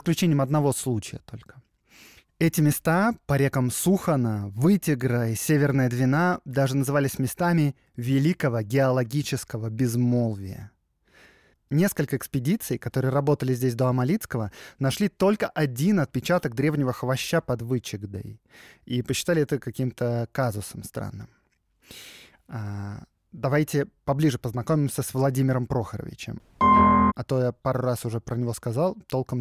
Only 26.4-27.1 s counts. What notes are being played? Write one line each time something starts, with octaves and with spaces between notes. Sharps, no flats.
E1 C6
E1